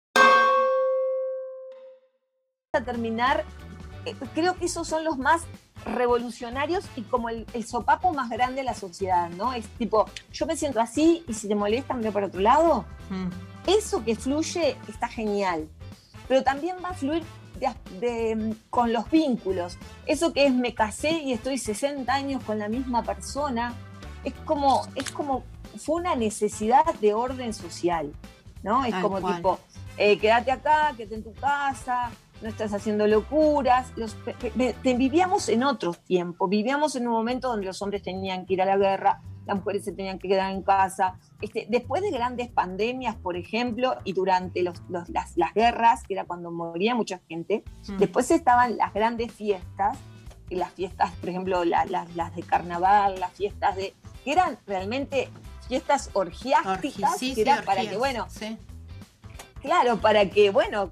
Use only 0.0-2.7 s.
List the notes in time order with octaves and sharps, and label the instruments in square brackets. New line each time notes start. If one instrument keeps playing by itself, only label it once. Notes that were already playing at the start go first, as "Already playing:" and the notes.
[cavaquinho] C5 C#6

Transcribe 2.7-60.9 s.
a terminar, eh, creo que esos son los más revolucionarios y como el, el sopapo más grande de la sociedad, ¿no? Es tipo, yo me siento así y si te molesta, me voy para otro lado Mm. eso que fluye está genial, pero también va a fluir de- de- con los vínculos. Eso que es me casé y estoy 60 años con la misma persona, es como, es como, fue una necesidad de orden social, ¿no? Es Tal como cual. tipo, eh, quédate acá, quédate en tu casa, no estás haciendo locuras. Los, pe- pe- te- vivíamos en otros tiempos, vivíamos en un momento donde los hombres tenían que ir a la guerra, las mujeres se tenían que quedar en casa. Este, después de grandes pandemias, por ejemplo, y durante los- los- las, las guerras, que era cuando moría mucha gente, Mm. después estaban las grandes fiestas, y las fiestas, por ejemplo, la- la- las de carnaval, las fiestas de... que eran realmente fiestas orgiásticas, Orgi- sí, que sí, era para que, bueno, sí. Claro, para que, bueno,